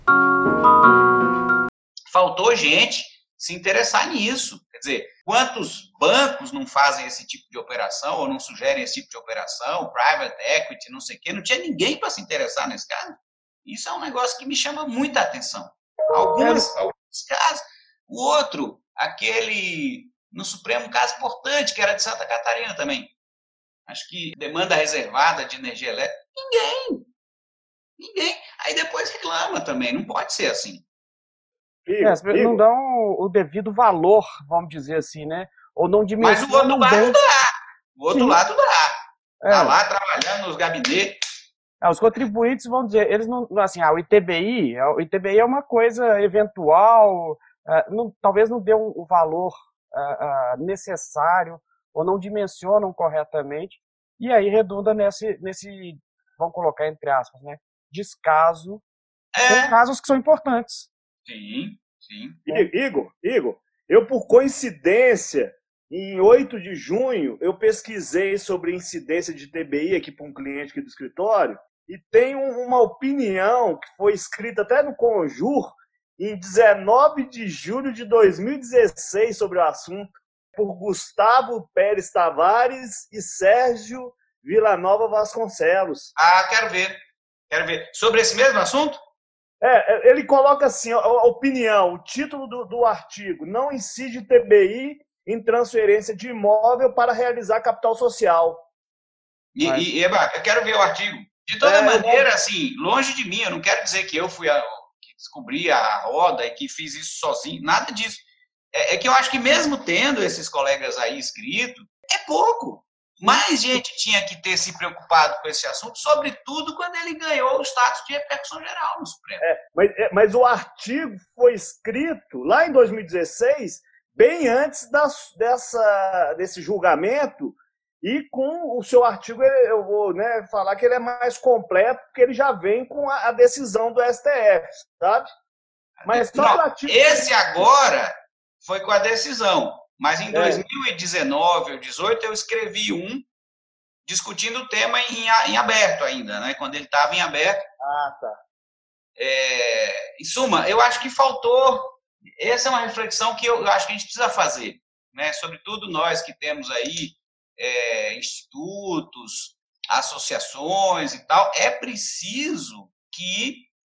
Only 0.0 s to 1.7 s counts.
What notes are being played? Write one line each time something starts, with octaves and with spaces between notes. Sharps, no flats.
C#3 F#3 C#4 F#4 C#6 F6
F2 D#3 A#3 D#4 G#4
B5 D#6
B2 F#3 B3 F#4 C#6 F6
F3 B3 F#4
F6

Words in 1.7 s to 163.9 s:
faltou gente se interessar nisso. Quer dizer, quantos bancos não fazem esse tipo de operação ou não sugerem esse tipo de operação, private equity, não sei o quê, não tinha ninguém para se interessar nesse caso. Isso é um negócio que me chama muita atenção. Algumas, alguns casos. O outro, aquele no Supremo, caso importante, que era de Santa Catarina também. Acho que demanda reservada de energia elétrica. Ninguém. Ninguém. Aí depois reclama também. Não pode ser assim. É, não dão o devido valor, vamos dizer assim, né? Ou não Mas o outro lado bem. dá. O outro Sim. lado dá. Tá é. Tá lá trabalhando nos gabinetes. É, os contribuintes vão dizer, eles não, assim, ah, o ITBI, é, o ITBI é uma coisa eventual, uh, não, talvez não dê um, um valor uh, uh, necessário ou não dimensionam corretamente, e aí redunda nesse, nesse, vamos colocar entre aspas, né, descaso é. com casos que são importantes. Sim, sim. Igor, Igor, eu por coincidência, em 8 de junho, eu pesquisei sobre incidência de TBI aqui para um cliente aqui do escritório e tem uma opinião que foi escrita até no Conjur em 19 de julho de 2016 sobre o assunto por Gustavo Pérez Tavares e Sérgio Villanova Vasconcelos. Ah, quero ver. Quero ver. Sobre esse mesmo assunto? É, é ele coloca assim, a opinião, o título do, do artigo, não incide TBI em transferência de imóvel para realizar capital social. E, Mas... e Eba, eu quero ver o artigo. De toda é, maneira, eu... assim, longe de mim, eu não quero dizer que eu fui a, que descobri a roda e que fiz isso sozinho, nada disso. É, é que eu acho que mesmo tendo esses colegas aí escrito, é pouco. Mais gente tinha que ter se preocupado com esse assunto, sobretudo quando ele ganhou o status de repercussão geral no Supremo. É, mas, é, mas o artigo foi escrito lá em 2016, bem antes das, dessa, desse julgamento, e com o seu artigo, eu vou né, falar que ele é mais completo, porque ele já vem com a, a decisão do STF, sabe? Mas só Não, artigo... Esse agora foi com a decisão. Mas em é. 2019 ou 2018 eu escrevi um discutindo o tema em, em aberto ainda, né? Quando ele estava em aberto. Ah, tá. É, em suma, eu acho que faltou. Essa é uma reflexão que eu, eu acho que a gente precisa fazer, né? Sobretudo nós que temos aí é, institutos, associações e tal, é preciso que